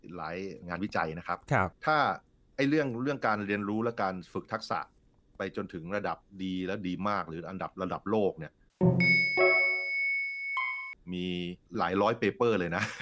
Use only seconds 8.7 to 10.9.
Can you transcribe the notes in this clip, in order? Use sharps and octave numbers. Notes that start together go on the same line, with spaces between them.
C3 F3 F#3
C#7
F#4 C#5 E5
C6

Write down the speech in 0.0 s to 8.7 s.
หลายงานวิจัยนะครับครับ ถ้าไอ้เรื่องเรื่องการเรียนรู้และการฝึกทักษะไปจนถึงระดับดีและดีมากหรืออันดับระดับโลกเนี่ย